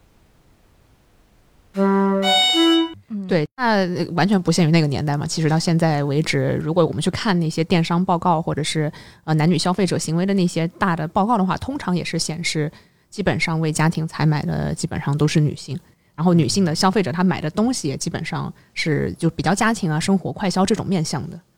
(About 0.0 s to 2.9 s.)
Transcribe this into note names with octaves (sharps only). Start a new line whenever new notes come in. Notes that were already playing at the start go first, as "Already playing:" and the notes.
G3
F#5
E4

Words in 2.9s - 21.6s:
嗯，对，那完全不限于那个年代嘛。其实到现在为止，如果我们去看那些电商报告，或者是呃男女消费者行为的那些大的报告的话，通常也是显示，基本上为家庭采买的基本上都是女性。然后女性的消费者她买的东西也基本上是就比较家庭啊、生活快消这种面向的。